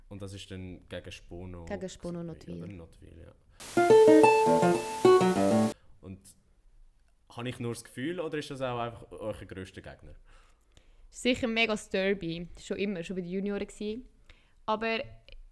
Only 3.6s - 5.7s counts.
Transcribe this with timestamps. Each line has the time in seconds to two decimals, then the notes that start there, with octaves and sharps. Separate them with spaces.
3.77 F4
3.90 A4
4.07 D#4
4.23 A5
4.46 E2
4.62 F3
4.75 A5
5.05 F#4
5.21 F#3
5.36 G2
5.51 A2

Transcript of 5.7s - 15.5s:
Und habe ich nur das Gefühl oder ist das auch einfach euer grösster Gegner? Sicher ein mega Derby, schon immer, schon bei den Junioren gewesen. Aber